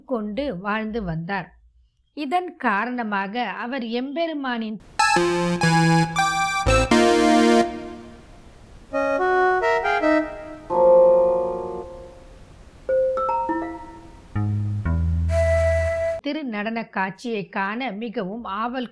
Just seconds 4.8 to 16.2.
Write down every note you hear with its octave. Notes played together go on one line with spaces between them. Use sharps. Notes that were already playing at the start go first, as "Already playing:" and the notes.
G#5 A5 E6
F3
E3 G#5
G5 D6
A1 C4 E6
A#3 D#4 F4
C#4 D#5
F#4
A#4 E5
G#4 F5 G5
D#4 E5
F3 F#3 A#3
C5
E6
A#5
E4
F5
G#2
E2
E5